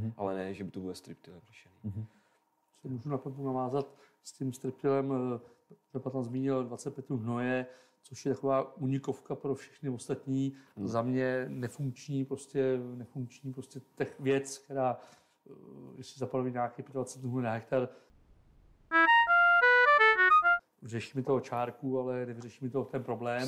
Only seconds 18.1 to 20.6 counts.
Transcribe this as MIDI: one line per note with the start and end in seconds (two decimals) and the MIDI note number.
18.93 19.07 64
19.07 19.22 82
19.28 19.58 77
19.62 19.84 71
19.86 19.98 74
20.00 20.12 69
20.17 20.28 66
20.30 20.39 87
20.44 20.54 77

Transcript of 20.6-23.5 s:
řeší mi toho čárku, ale nevyřeší mi to ten problém.